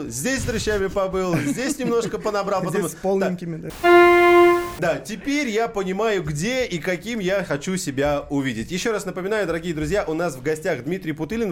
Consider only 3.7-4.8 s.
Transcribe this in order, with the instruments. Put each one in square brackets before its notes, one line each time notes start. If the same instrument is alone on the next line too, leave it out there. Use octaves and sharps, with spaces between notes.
[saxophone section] F4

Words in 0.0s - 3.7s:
здесь с дрыщами побыл, здесь немножко понабрал. Здесь потом- с полненькими, да.